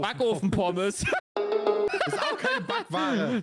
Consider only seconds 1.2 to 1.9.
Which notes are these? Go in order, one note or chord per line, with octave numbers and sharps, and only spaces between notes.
G#3
A3
G#3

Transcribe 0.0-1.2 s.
Backofenpommes.